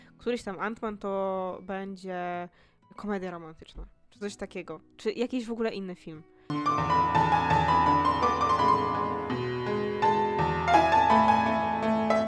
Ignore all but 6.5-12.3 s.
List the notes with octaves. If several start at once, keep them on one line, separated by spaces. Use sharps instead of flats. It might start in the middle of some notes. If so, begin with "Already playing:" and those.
Already playing: D3 C6
D6
E2
B5
E2 A5
G#5
E2 A5
B5
D3 B5
C6
B3 D6
D6
C6
G#3 B5
C6
G#3
B2
G#3
G#3 A5
E2
F5
E4 G#5
A5
A3 B5
G#5
A3
A3
E5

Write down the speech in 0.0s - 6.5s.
któryś tam Ant-Man to będzie komedia romantyczna, czy coś takiego, czy jakiś w ogóle inny film.